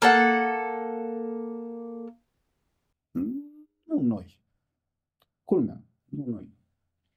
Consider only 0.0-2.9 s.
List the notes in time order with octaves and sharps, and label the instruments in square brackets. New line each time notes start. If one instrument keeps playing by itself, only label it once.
[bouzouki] A#3 A4 F#5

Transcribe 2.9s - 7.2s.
Nu noi. Culmea, nu noi.